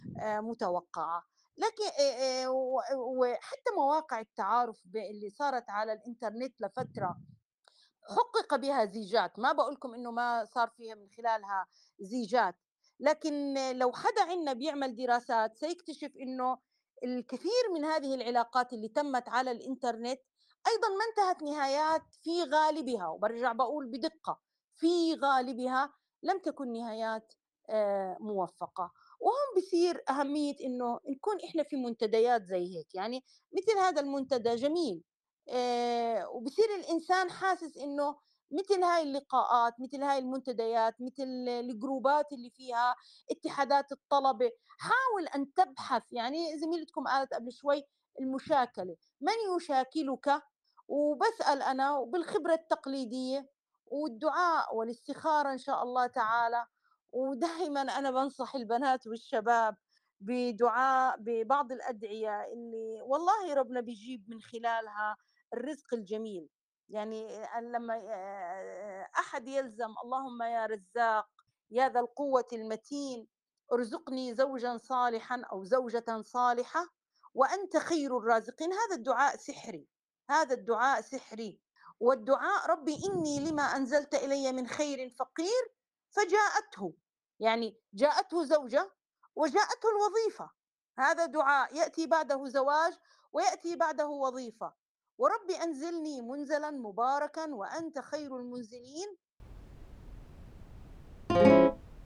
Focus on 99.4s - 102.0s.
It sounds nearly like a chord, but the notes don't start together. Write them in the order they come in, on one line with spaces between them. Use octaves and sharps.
F4 F3 G#3 C#4 E4